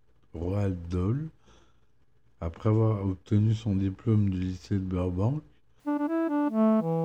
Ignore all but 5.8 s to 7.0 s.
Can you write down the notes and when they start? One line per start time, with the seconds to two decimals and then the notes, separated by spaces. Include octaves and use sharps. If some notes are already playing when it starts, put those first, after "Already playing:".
5.87 D4
5.98 D4
6.08 E4
6.29 D4
6.49 A3
6.82 E3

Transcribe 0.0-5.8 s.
Roald Dahl. Après avoir obtenu son diplôme du lycée de Burbank,